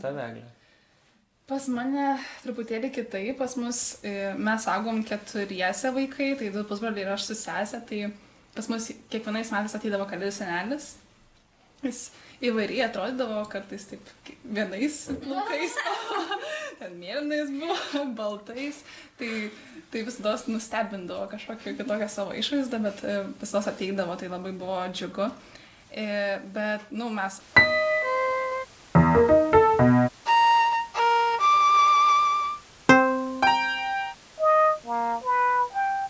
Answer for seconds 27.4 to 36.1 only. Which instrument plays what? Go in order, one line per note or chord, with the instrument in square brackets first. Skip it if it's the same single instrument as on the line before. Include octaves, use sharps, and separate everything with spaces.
[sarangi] D#5 [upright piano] B6
[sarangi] C5
[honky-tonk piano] E2
A#3
D#4
A4
B2
[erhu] A#5
A#4
D6
[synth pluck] C4 [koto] C5
[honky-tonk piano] G5 A#5
[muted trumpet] D#5
A#3
B4
G5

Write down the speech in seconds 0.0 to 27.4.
tave, Eglė? Pas mane truputėlį kitaip, pas mus e, mes augom keturiese vaikai, tai du pusbroliai ir aš su sesė, tai pas mus kiekvienais metais ateidavo kalėdų senelis. Jis įvairiai atrodydavo, kartais taip vienais plaukais, ten mėlynais buvo, baltais, tai, tai visada nustebindavo kažkokią kitokią savo išvaizdą, bet e, visada ateidavo, tai labai buvo džiugu. E, Bet, nu, mes